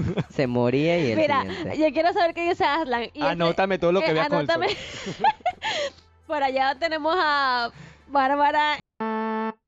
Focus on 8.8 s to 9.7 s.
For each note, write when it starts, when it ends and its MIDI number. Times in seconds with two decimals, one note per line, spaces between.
9.00 9.50 57